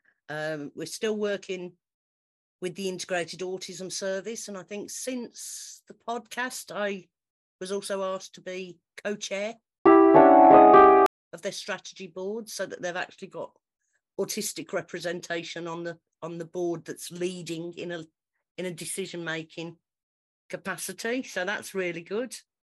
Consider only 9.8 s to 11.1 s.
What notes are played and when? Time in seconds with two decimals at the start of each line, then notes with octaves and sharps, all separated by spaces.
9.85 E4 G4
10.14 C#4 D4 E5 F#5
10.50 G#3 D#5 D#6
10.74 G4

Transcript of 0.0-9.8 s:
Um, we're still working with the integrated autism service, and I think since the podcast, I was also asked to be co-chair